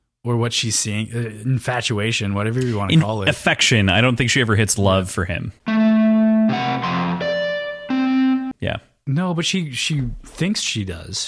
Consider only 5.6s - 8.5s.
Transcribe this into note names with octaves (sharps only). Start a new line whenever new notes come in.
A3
C3 F#5
F2 C6
D5
C4